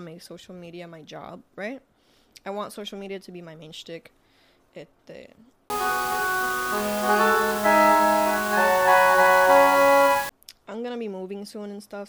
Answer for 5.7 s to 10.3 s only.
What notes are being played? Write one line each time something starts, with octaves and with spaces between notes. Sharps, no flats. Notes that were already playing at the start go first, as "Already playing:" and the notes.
Already playing: B3 G#4
F#4
F#4
B3
G#3
F#4
G#4
F#4 A4
G#3
D#4 E5 G#5
G#3
F#4
G#5
F#3 F#5 A5
A5
F#4 G#5 B5
F#3 G#5 B5
C#4 G#5 B5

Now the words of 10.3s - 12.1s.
I'm gonna be moving soon and stuff,